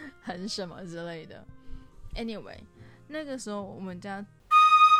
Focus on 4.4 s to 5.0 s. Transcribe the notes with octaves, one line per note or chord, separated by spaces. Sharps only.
D#6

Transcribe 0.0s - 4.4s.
很什么之类的。Anyway，那个时候我们家